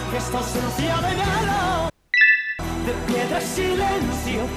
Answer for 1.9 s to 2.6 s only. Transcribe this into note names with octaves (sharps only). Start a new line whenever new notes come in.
A6 B6 E7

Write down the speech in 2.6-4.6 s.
de piedra y silencio,